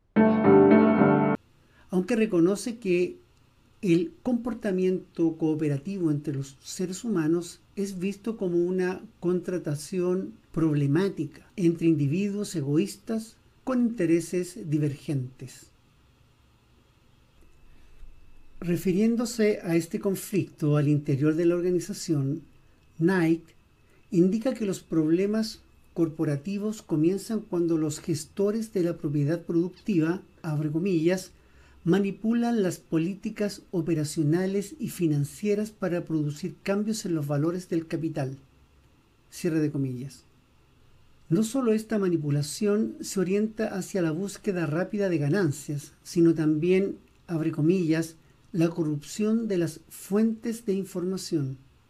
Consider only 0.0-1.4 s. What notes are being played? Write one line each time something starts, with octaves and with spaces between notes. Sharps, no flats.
G1 A3
G2 D3 G3
G1 A3
G2 D3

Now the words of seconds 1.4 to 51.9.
Aunque reconoce que el comportamiento cooperativo entre los seres humanos es visto como una contratación problemática entre individuos egoístas con intereses divergentes. Refiriéndose a este conflicto al interior de la organización, Knight indica que los problemas corporativos comienzan cuando los gestores de la propiedad productiva, abre comillas, manipulan las políticas operacionales y financieras para producir cambios en los valores del capital. Cierre de comillas. No solo esta manipulación se orienta hacia la búsqueda rápida de ganancias, sino también, abre comillas, la corrupción de las fuentes de información.